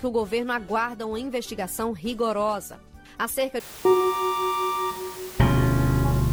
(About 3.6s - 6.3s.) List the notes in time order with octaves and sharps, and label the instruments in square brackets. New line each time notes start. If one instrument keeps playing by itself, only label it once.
[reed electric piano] F#4 [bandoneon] A#5 D6
[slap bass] D1 B2 F3 [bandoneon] C#4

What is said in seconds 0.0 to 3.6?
que o governo aguarda uma investigação rigorosa. Há cerca